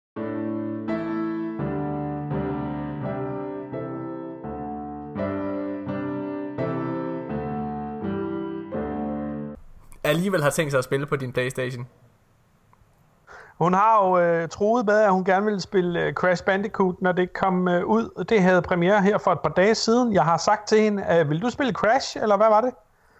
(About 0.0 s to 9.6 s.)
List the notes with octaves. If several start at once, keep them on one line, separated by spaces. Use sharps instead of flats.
A2 A3 D4
E3 A3 E4 A4 E5
D2 D3 G3 D4
D2 C3 G3 D4
C3 G3 D4 G4 E5
C3 E3 C4 A4 E5
D2 D3 A3
G2 G3 D4 C5 E5
C3 G3 D4
C3 E3 C4 A4 E5
D2 D3 A3
G2 E3 G3
D2 D3 A3 D4 C5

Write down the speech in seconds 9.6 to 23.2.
alligevel har tænkt sig at spille på din Playstation. Hun har jo øh, troet med, at hun gerne ville spille øh, Crash Bandicoot, når det kom øh, ud. Det havde premiere her for et par dage siden. Jeg har sagt til hende, øh, vil du spille Crash, eller hvad var det?